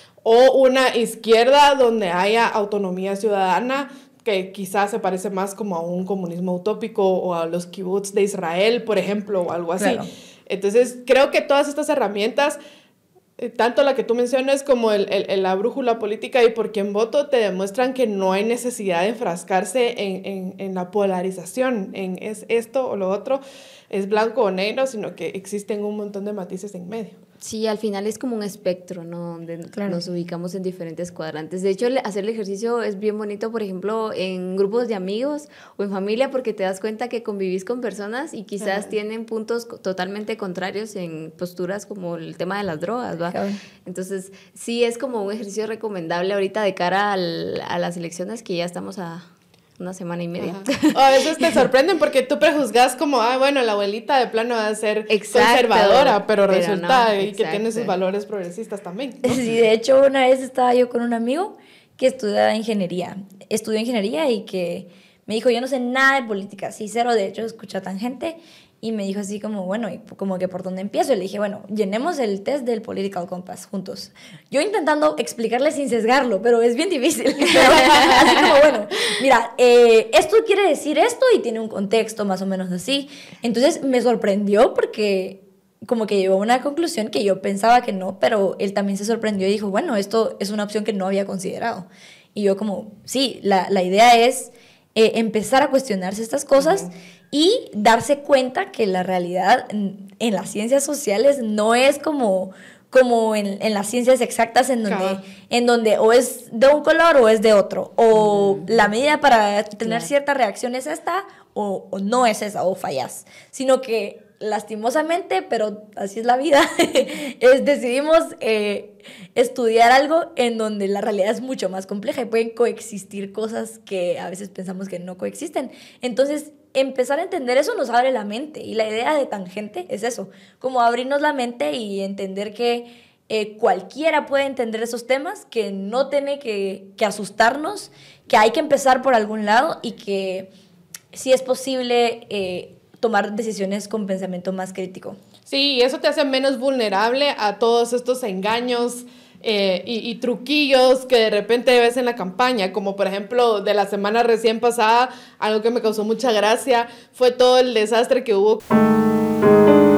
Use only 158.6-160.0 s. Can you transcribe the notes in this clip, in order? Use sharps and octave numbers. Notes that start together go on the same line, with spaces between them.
G#2 D#3 A3
G#2 D#3 G#3
D4